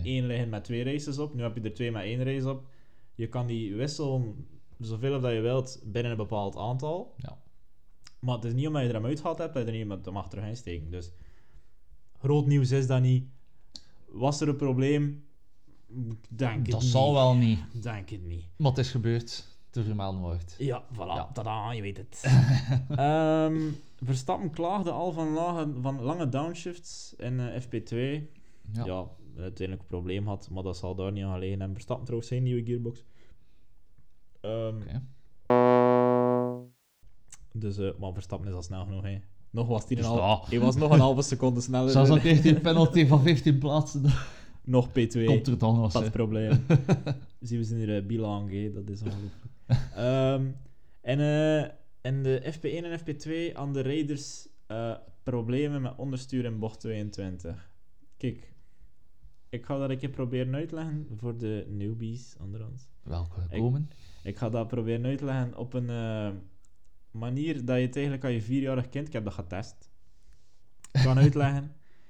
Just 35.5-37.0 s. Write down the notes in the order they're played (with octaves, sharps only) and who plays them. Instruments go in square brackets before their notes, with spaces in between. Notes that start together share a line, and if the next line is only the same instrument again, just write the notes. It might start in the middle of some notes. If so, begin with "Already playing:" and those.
Already playing: [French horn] B2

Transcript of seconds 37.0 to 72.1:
Dus, eh, maar Verstappen is al snel genoeg. Hè. Nog was hij, een Dus hal- ja. hij was nog een halve seconde sneller. Zelfs al kreeg hij een penalty van 15 plaatsen, Nog P2. komt er dan was. Dat probleem. Zien we zijn hier uh, bilang, hè. dat is ongelooflijk. Ehm, en eh, in de FP1 en FP2 aan de rijders eh, problemen met onderstuur in bocht 22. Kijk, ik ga dat een keer proberen uitleggen voor de newbies onder ons. Welke Ik- komen? Ik ga dat proberen uitleggen op een eh, manier dat je het eigenlijk aan je vierjarig kind... Ik heb dat getest. Ik kan uitleggen.